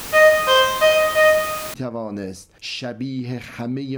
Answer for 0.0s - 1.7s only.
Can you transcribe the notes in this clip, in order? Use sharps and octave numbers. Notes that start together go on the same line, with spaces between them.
D#5
C5
D#5
D#5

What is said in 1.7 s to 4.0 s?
توانست شبیه همه